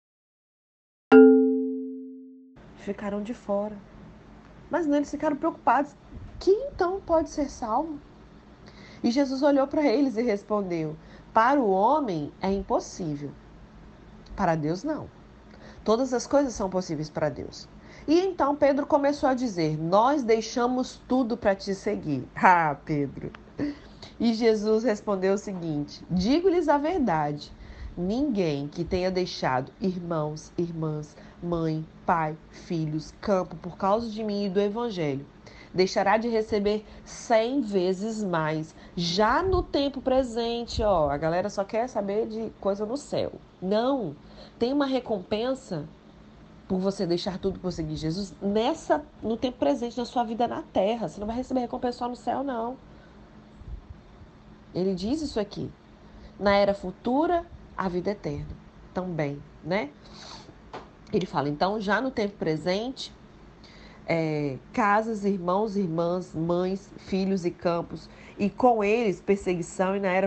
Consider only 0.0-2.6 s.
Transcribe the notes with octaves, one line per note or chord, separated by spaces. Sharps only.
C4 A4